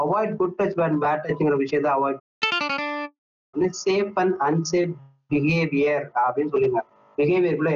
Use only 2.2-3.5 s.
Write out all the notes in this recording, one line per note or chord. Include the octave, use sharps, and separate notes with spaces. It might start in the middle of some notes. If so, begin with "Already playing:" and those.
A4
F4
D4
C#4
D4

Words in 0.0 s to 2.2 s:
avoid good touch bad bad டச்ங்கிற விஷயத்த அவாய்ட்